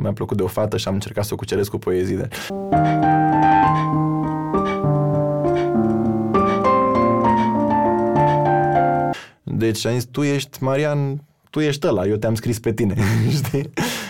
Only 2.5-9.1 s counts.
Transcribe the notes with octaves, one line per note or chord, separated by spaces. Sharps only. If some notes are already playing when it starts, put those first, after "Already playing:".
Already playing: G3
D#3 F5
D#3 G5
D#3 A5
G5
A5
D#3 C6
D#3
D#4
G3 D6
D3
D3
F4
A2
A2
G3 D6
C4 C6
A#2 C6
A3 A#5
D4
A5
F4
D3 A5
F4 G5
C4 F5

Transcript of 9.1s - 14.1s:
Deci am zis, tu ești Marian, tu ești ăla, eu te-am scris pe tine, știi?